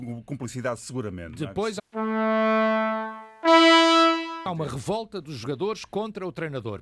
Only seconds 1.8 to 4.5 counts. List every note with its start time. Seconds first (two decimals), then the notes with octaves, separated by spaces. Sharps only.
1.94 A3
3.45 E4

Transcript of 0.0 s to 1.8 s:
cumplicidade seguramente. É? Depois é?